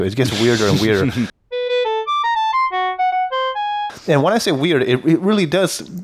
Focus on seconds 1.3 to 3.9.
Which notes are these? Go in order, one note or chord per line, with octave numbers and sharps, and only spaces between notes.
B4
B4
A4
D6
A#5
A5
C6
F#4
F#5
F#5
C5
G#5